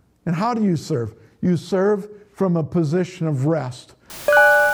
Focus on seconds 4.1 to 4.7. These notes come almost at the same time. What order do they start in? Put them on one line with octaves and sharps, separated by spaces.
D5 F#6 G#5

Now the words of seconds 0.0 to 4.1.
And how do you serve? You serve from a position of rest,